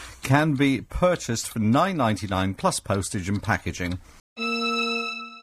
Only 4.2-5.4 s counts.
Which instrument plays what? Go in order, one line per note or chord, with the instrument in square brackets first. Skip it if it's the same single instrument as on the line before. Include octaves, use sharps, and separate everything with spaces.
[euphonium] A#3 [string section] E6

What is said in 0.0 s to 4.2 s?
can be purchased for nine ninety nine plus postage and packaging.